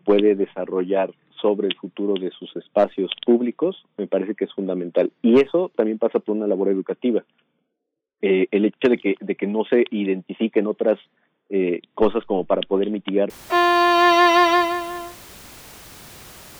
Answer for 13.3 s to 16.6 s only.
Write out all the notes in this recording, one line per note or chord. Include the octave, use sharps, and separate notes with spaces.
F4